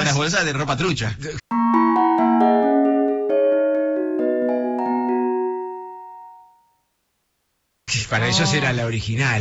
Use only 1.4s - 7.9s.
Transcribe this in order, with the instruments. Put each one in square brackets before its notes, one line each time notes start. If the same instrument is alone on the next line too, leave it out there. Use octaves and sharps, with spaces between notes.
[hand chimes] A#3 A#5 C#6
E4 G#5 B5
E4 F#5 A#5
A#3 E5 G#5
G#4 D#5 F#5
C#4
G#4
G#4
D#4 C#5 E5
D#4
D#4
F#4
B3 B4 D#5
B3
E5 G#5
F#4
F#5 A#5
B3
F#4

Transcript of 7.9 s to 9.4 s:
Para ellos era la original.